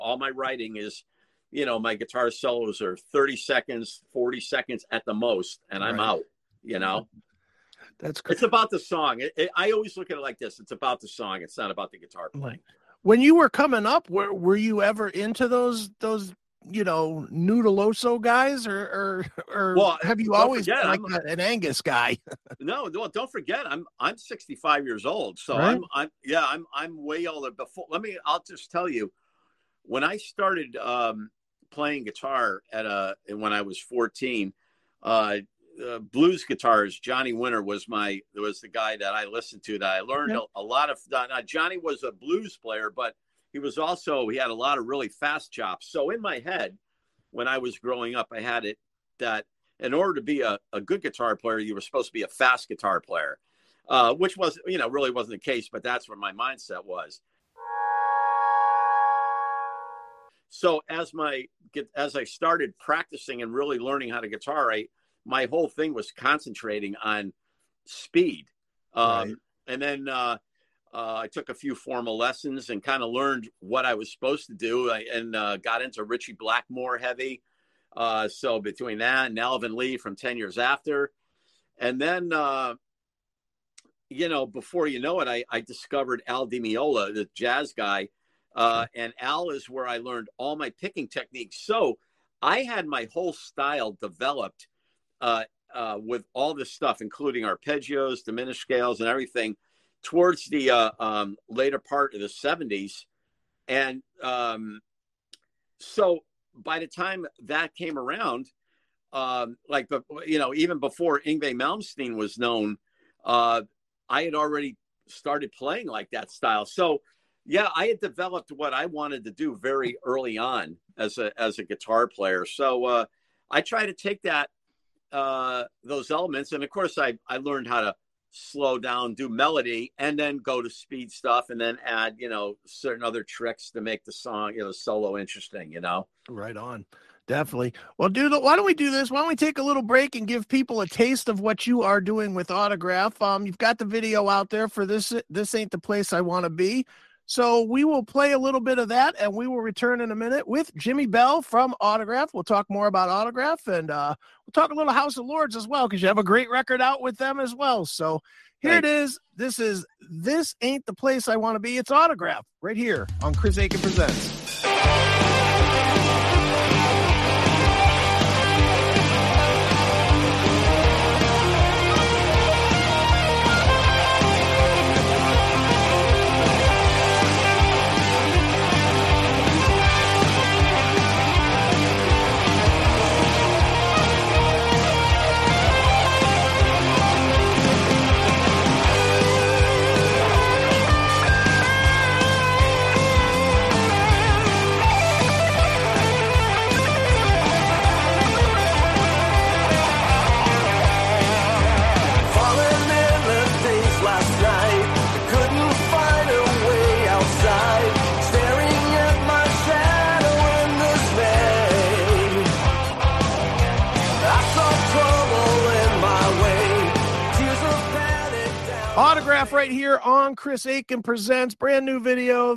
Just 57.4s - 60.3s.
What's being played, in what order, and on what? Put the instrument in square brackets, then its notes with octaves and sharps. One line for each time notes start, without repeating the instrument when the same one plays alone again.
[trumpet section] A#4 B4 C#5 G#5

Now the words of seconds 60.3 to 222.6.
So as my as I started practicing and really learning how to guitar write, my whole thing was concentrating on speed. Um, Right. And then uh, uh, I took a few formal lessons and kind of learned what I was supposed to do, I, and uh, got into Ritchie Blackmore heavy. Uh, so between that and Alvin Lee from Ten Years After, and then, uh, you know, before you know it, I, I discovered Al Di Meola, the jazz guy. Uh, and Al is where I learned all my picking techniques. So I had my whole style developed uh, with all this stuff, including arpeggios, diminished scales, and everything, towards the uh, um, later part of the 70s. And um, so by the time that came around, um, like you know, even before Yngwie Malmsteen was known, uh, I had already started playing like that style. So yeah, I had developed what I wanted to do very early on as a as a guitar player. So uh, I try to take that uh, those elements, and of course, I I learned how to slow down, do melody, and then go to speed stuff, and then add you know certain other tricks to make the song you know solo interesting. You know. Right on. Definitely. Well, dude, why don't we do this? Why don't we take a little break and give people a taste of what you are doing with Autograph? Um, you've got the video out there for this. This ain't the place I want to be. So we will play a little bit of that, and we will return in a minute with Jimi Bell from Autograph. We'll talk more about Autograph, and uh, we'll talk a little House of Lords as well, because you have a great record out with them as well. So here it is. This is this ain't the place I want to be. It's Autograph right here on Chris Akin presents. Chris Akin Presents, brand new video.